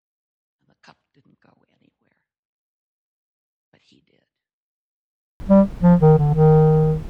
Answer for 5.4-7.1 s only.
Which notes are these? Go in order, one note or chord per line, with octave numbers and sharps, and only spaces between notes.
G3
F3
D#3
D3
D#3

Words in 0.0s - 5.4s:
And the cup didn't go anywhere, but he did.